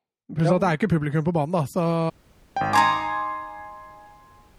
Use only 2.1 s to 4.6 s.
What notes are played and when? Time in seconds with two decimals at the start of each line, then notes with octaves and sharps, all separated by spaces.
2.56 G#1 G5
2.73 D#4 G#5 A#5 C6 D6 G#6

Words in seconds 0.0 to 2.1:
Pluss at det er ikke publikum på banen, da. Så